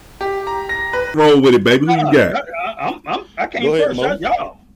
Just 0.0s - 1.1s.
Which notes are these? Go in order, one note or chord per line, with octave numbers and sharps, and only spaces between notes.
G4
A#5
A#6
B4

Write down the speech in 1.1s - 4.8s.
Roll with it, baby. Who you got? I, I'm, I'm, I came Go ahead, first. Mo. Y'all.